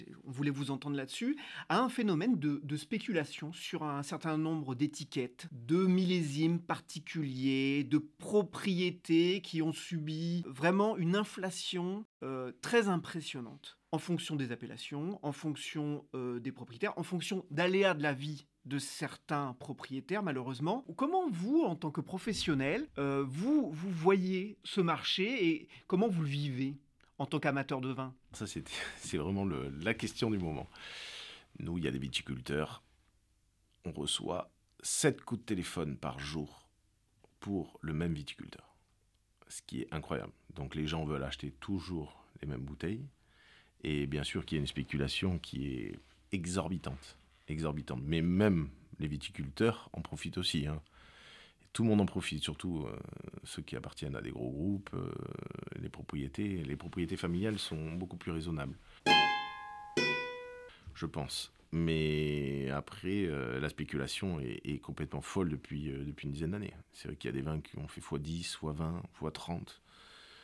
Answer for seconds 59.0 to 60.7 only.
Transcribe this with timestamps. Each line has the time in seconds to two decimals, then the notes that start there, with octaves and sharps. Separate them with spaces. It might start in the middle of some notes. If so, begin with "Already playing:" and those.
59.06 G#5 A5 C6
59.97 B4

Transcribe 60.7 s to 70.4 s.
je pense. Mais après, euh, la spéculation est, complètement folle depuis, euh, depuis une dizaine d'années. C'est vrai qu'il y a des vins qui ont fait x10, x20, x30.